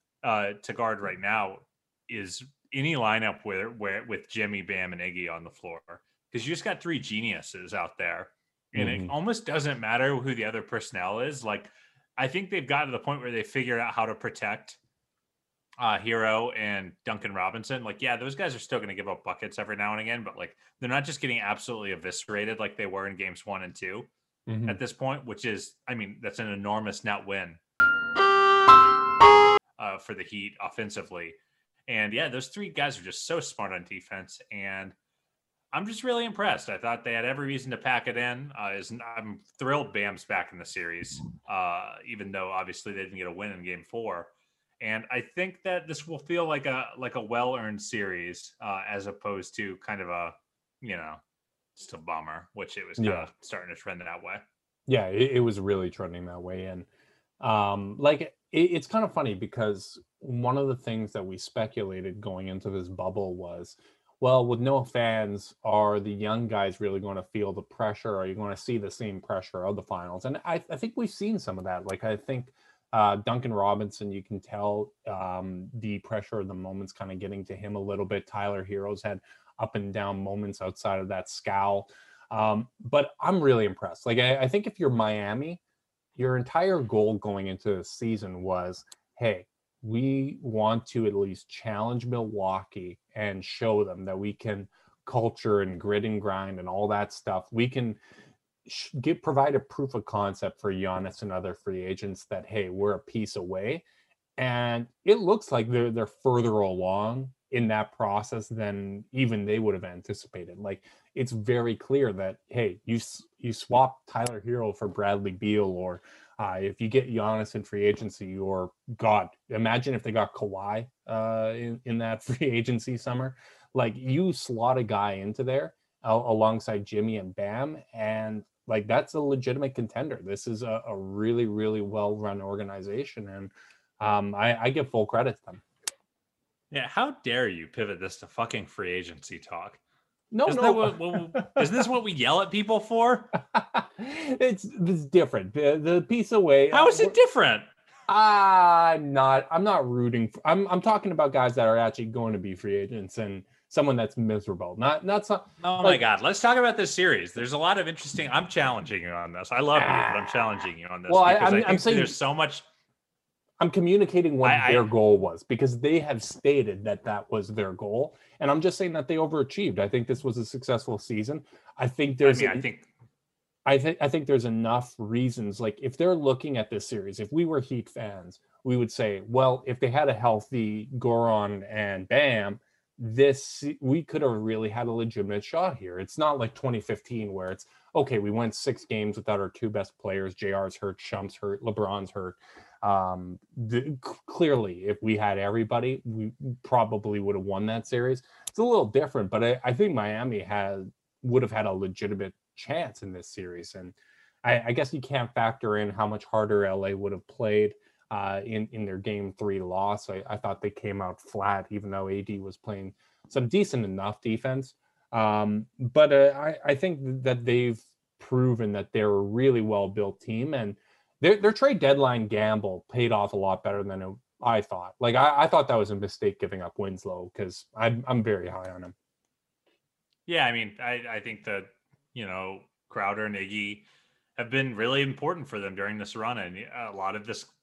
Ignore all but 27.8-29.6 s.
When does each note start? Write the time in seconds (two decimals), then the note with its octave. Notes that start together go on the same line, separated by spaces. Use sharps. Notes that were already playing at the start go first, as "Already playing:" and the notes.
Already playing: F6
28.16 G4
28.68 C6 E6
29.21 G#4 A#5 C#6